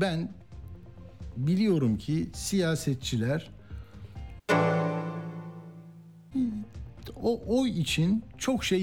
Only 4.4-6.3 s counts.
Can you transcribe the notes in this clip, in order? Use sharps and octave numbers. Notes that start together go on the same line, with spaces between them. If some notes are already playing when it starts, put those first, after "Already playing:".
A2 E3 F3 D4 F#4 A4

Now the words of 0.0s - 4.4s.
ben biliyorum ki siyasetçiler